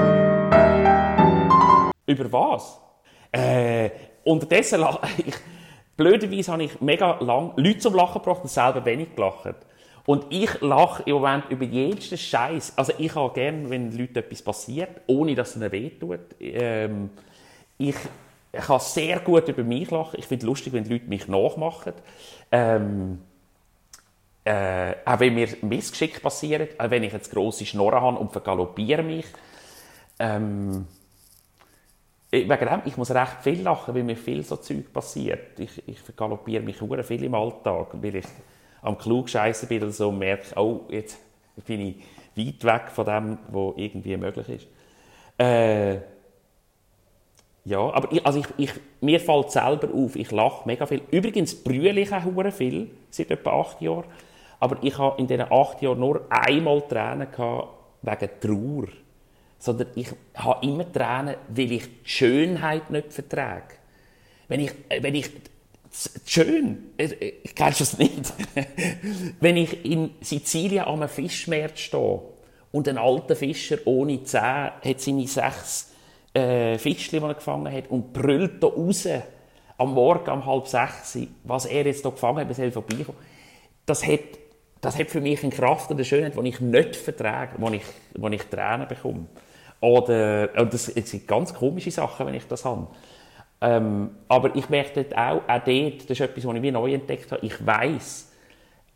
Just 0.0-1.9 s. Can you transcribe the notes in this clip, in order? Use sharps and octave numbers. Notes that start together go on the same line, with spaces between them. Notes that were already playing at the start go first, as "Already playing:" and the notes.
Already playing: G2 D#3 A3 D#5
D#2 D#3 G3 E5
G5
F#2 E3 G3 A5
C6
B5
C6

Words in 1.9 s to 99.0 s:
Über was? Äh, unterdessen lache ich. Blöderweise habe ich mega lang Leute zum Lachen gebracht und selber wenig gelacht. Und ich lache im Moment über jeden Scheiß. Also ich habe gerne, wenn Leuten etwas passiert, ohne dass es ihnen wehtut. Ähm, ich, ich kann sehr gut über mich lachen. Ich finde es lustig, wenn die Leute mich nachmachen. Ähm, äh, auch wenn mir Missgeschick passiert, auch wenn ich jetzt grosse Schnorren habe und vergaloppiere mich. Ähm, wegen dem, ich muss recht viel lachen, weil mir viel so Zeug passiert. Ich, ich vergaloppiere mich sehr viel im Alltag, weil ich am Klugscheißen bin oder so und merke, oh, jetzt bin ich weit weg von dem, was irgendwie möglich ist. Äh, ja, aber ich, also ich, ich, mir fällt selber auf, ich lache mega viel. Übrigens brülle ich auch viel, seit etwa acht Jahren. Aber ich habe in diesen acht Jahren nur einmal Tränen gehabt wegen Trauer. Sondern ich habe immer Tränen, weil ich die Schönheit nicht vertrage. Wenn ich, wenn ich, schön, ich äh, kennst das nicht? wenn ich in Sizilien am Fischmeer stehe und ein alter Fischer ohne Zähne hat seine sechs äh, Fischchen, die er gefangen hat, und brüllt da raus, am Morgen um halb sechs, was er jetzt da gefangen hat, bis er vorbeikommt. Das hat das hat für mich eine Kraft und eine Schönheit, die ich nicht vertrage, wo ich, wo ich Tränen bekomme. Oder, und das, sind ganz komische Sachen, wenn ich das habe. Ähm, aber ich merke dort auch, auch dort, das ist etwas, was ich wie neu entdeckt habe, ich weiß